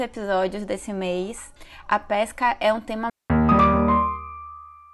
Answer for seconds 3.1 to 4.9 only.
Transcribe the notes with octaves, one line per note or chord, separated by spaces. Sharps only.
D#2
G3 D#6
D6
D#2
C6